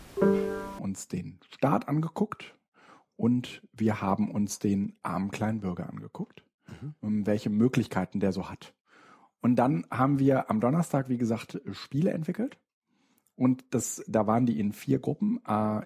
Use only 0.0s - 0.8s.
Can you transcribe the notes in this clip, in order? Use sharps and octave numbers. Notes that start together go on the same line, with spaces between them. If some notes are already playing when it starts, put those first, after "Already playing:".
G4
G3 A4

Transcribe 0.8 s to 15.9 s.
uns den Staat angeguckt und wir haben uns den armen kleinen Bürger angeguckt mhm. welche Möglichkeiten der so hat. Und dann haben wir am Donnerstag, wie gesagt, Spiele entwickelt. Und das, da waren die in vier Gruppen, äh,